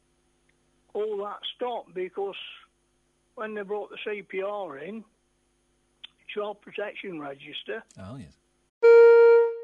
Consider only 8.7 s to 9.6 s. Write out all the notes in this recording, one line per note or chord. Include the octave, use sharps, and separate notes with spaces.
A#4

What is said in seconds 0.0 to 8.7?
all that stopped because when they brought the CPR in, Child Protection Register, Oh yes.